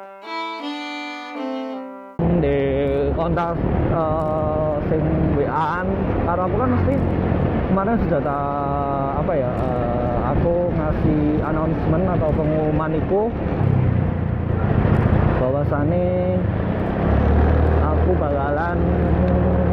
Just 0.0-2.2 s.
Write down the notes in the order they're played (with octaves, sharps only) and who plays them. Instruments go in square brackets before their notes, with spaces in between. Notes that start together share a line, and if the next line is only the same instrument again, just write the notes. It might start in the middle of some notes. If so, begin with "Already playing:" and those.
Already playing: [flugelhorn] G3
[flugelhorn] A3 [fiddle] E4
[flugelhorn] B3 [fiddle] D4
[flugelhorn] A3 [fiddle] C4
[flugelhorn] G3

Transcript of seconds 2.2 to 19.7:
di kontak eh, sing WA-an karena aku kan mesti kemarin sudah ta- apa ya eh, aku ngasih announcement atau pengumuman itu bahwasannya aku bakalan